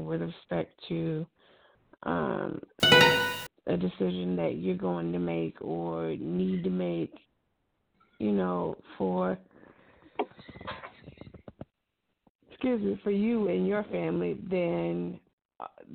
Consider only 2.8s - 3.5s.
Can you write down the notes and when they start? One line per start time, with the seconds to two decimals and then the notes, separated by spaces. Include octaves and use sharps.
2.83 F#5
2.92 B4
3.01 A#5